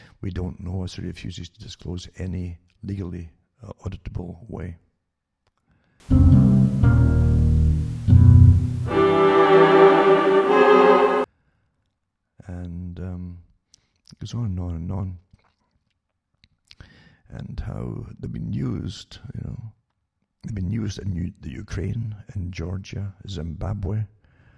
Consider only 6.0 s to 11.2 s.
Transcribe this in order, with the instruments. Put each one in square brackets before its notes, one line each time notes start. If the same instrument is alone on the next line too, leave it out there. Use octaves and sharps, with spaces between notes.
[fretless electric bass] F1 C#2 C4 C#4
C3 G3 A#3
D#1 A#2 A#3 C#4
D#1 F#2 B2
[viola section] E3 G3 D4 E4 G4 D5
F#3 C4 G#4 C5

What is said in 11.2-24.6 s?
And um, it goes on and on and on. And how they've been used, you know, They've been used in the Ukraine, in Georgia, Zimbabwe,